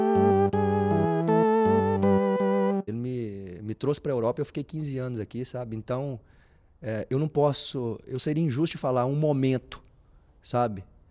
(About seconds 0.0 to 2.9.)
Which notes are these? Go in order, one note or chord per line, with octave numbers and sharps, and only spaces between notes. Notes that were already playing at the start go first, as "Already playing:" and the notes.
Already playing: A3 G4
G2
G2 G#4
E3
A3 A4
G2
G3 B4
G3